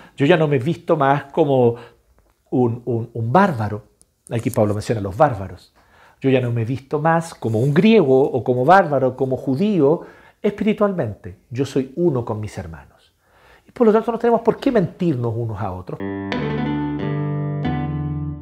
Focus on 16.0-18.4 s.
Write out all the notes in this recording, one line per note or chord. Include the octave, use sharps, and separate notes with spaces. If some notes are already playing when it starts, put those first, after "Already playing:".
Already playing: G2
D2 D3 A3 B3
A3
B3
D4
G2 D3
E2 D3 B3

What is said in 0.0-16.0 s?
Yo ya no me he visto más como un, un bárbaro. Aquí Pablo menciona a los bárbaros. Yo ya no me he visto más como un griego o como bárbaro, como judío, espiritualmente. Yo soy uno con mis hermanos. Y por lo tanto no tenemos por qué mentirnos unos a otros,